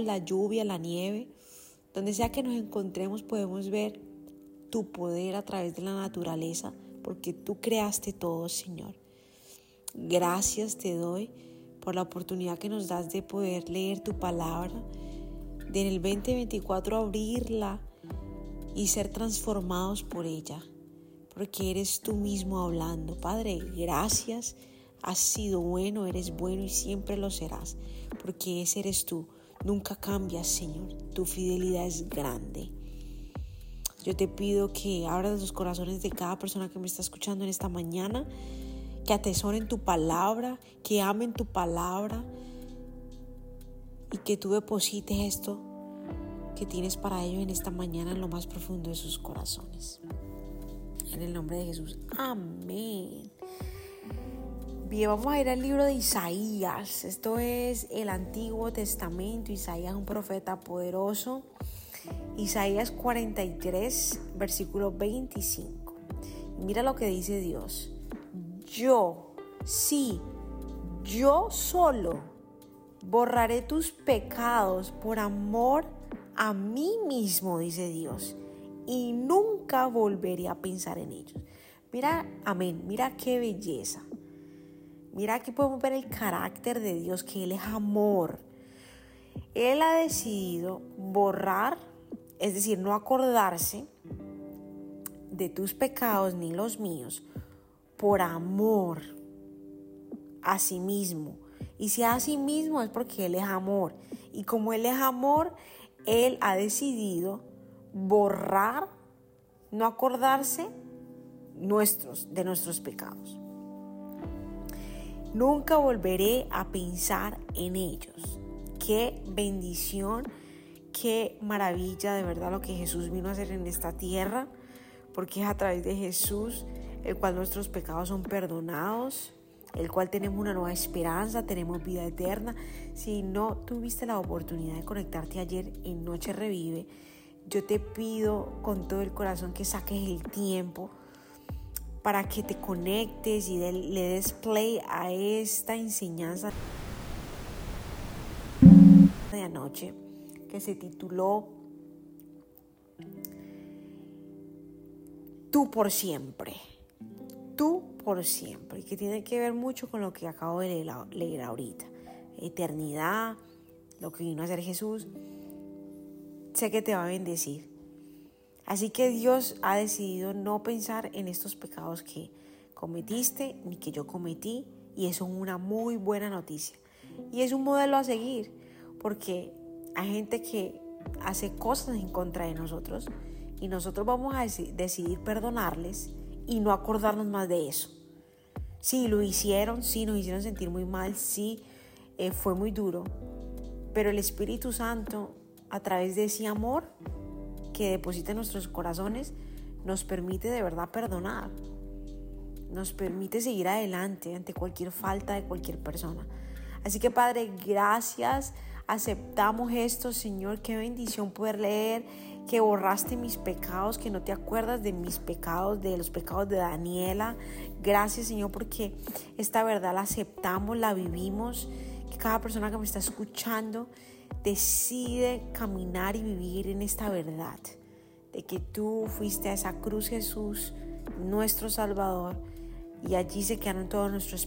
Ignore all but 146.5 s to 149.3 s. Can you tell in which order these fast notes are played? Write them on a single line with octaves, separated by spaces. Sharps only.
C4 F3 G3 C#4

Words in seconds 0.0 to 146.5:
la lluvia, la nieve. Donde sea que nos encontremos podemos ver tu poder a través de la naturaleza porque tú creaste todo Señor. Gracias te doy por la oportunidad que nos das de poder leer tu palabra, de en el 2024 abrirla y ser transformados por ella, porque eres tú mismo hablando. Padre, gracias, has sido bueno, eres bueno y siempre lo serás, porque ese eres tú. Nunca cambias, Señor, tu fidelidad es grande. Yo te pido que abras los corazones de cada persona que me está escuchando en esta mañana que atesoren tu palabra, que amen tu palabra y que tú deposites esto que tienes para ellos en esta mañana en lo más profundo de sus corazones. En el nombre de Jesús. Amén. Bien, vamos a ir al libro de Isaías. Esto es el Antiguo Testamento. Isaías es un profeta poderoso. Isaías 43, versículo 25. Mira lo que dice Dios yo, sí, yo solo borraré tus pecados por amor a mí mismo, dice Dios, y nunca volveré a pensar en ellos. Mira, amén, mira qué belleza. Mira aquí podemos ver el carácter de Dios, que Él es amor. Él ha decidido borrar, es decir, no acordarse de tus pecados ni los míos, por amor a sí mismo. Y si a sí mismo es porque Él es amor. Y como Él es amor, Él ha decidido borrar, no acordarse nuestros, de nuestros pecados. Nunca volveré a pensar en ellos. Qué bendición, qué maravilla de verdad lo que Jesús vino a hacer en esta tierra, porque es a través de Jesús el cual nuestros pecados son perdonados, el cual tenemos una nueva esperanza, tenemos vida eterna. Si no tuviste la oportunidad de conectarte ayer en Noche Revive, yo te pido con todo el corazón que saques el tiempo para que te conectes y le des play a esta enseñanza